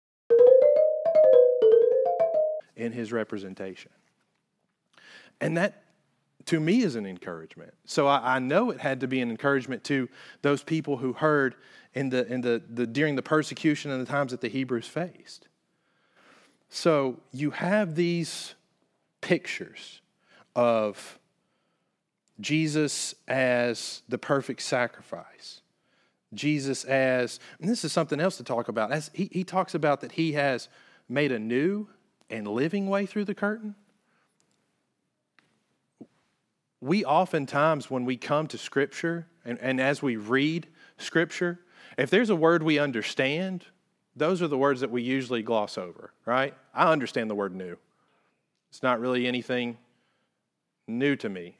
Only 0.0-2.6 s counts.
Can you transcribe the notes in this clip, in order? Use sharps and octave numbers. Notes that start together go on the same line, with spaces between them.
A#4
B4
C5
D5
D#5
E5
D#5
C5
B4
A4
A#4
B4
C5
F5
E5
D#5